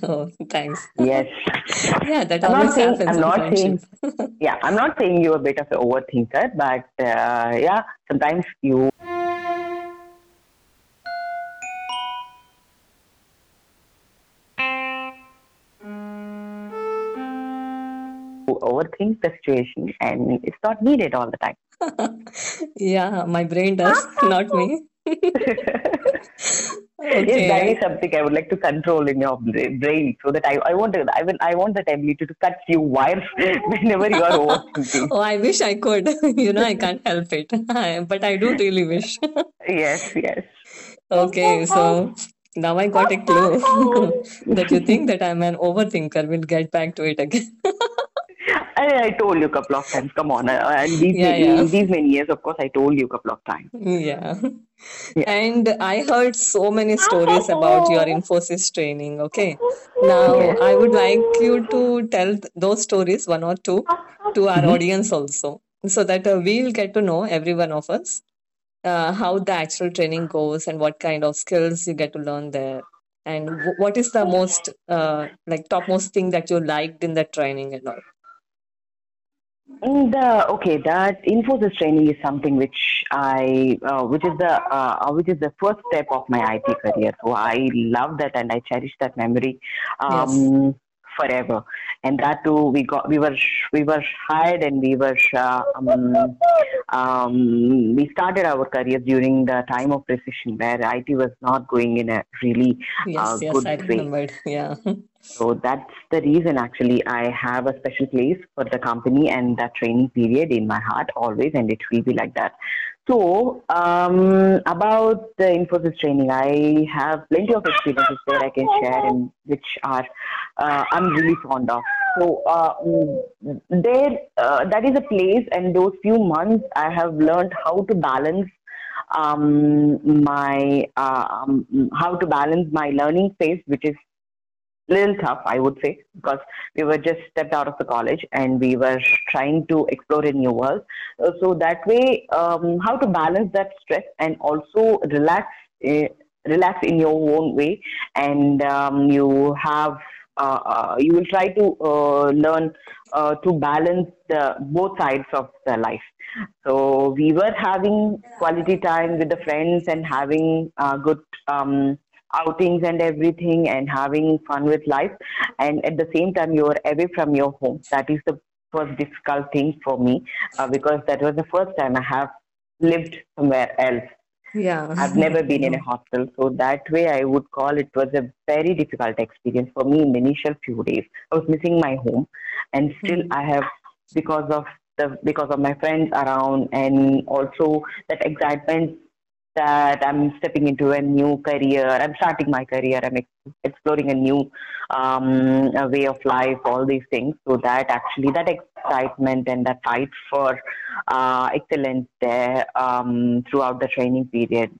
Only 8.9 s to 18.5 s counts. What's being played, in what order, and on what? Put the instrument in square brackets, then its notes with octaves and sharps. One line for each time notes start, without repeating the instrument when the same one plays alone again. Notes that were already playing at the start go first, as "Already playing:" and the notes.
[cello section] F4
[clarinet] F5 [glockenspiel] F#6
[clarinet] F#5 [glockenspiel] D#7
[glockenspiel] B5 G7
[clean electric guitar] C4
[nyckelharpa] G#3
A4
C4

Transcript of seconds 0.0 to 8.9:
Oh, thanks. Yes. Yeah, that I'm not always saying- happens I'm not friendship. yeah, I'm not saying you're a bit of an overthinker, but uh, yeah, sometimes you